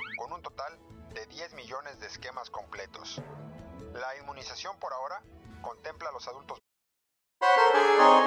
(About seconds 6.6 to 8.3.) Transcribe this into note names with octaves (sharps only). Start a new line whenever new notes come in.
C5 C#5 F#5 B5 C6
A4 A#4 C5 C6
D4 G#4 A4 D5 G#5
C4 D#4 C#5 D#5 G#5 C6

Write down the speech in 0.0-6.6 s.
con un total de 10 millones de esquemas completos. La inmunización por ahora contempla a los adultos